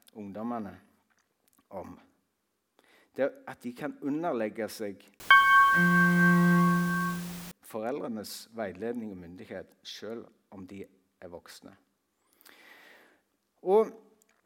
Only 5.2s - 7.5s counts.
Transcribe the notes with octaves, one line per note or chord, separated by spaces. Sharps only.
C#6 G6
F3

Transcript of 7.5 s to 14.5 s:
foreldrenes veiledning og myndighet selv om de er voksne. Og